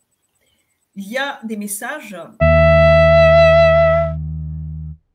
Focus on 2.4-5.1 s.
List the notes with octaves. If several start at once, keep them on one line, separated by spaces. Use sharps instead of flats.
D#2 E5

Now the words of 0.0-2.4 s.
il y a des messages.